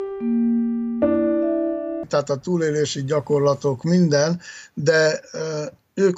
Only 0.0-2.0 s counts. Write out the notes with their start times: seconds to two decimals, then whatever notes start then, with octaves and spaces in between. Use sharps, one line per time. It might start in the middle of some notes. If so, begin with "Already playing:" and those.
Already playing: G4
0.20 A#3
0.60 A#3
1.01 D4 E4
1.42 E5
1.82 E4